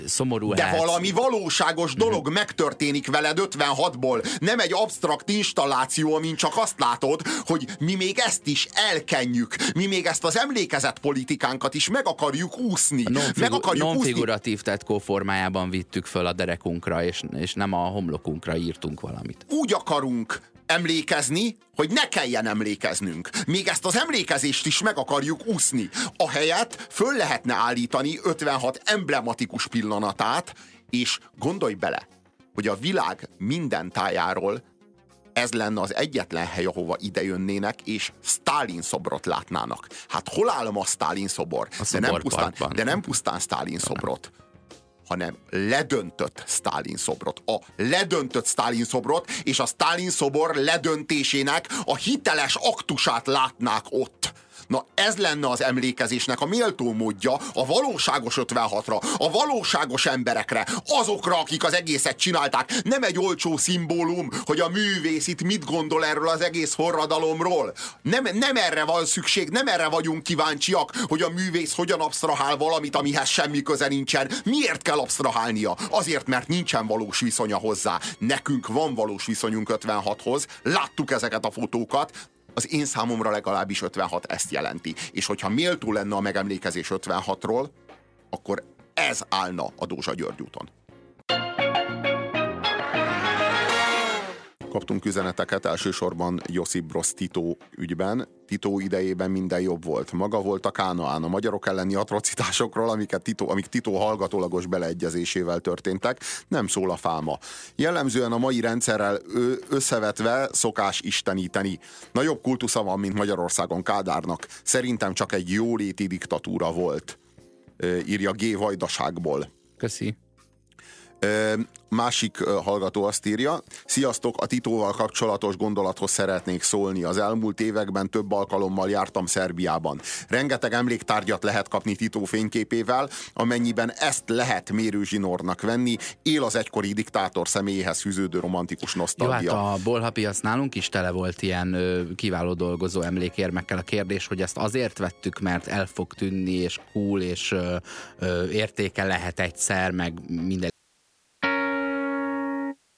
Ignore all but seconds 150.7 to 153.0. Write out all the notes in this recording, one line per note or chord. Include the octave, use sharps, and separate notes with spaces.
C#4 A#4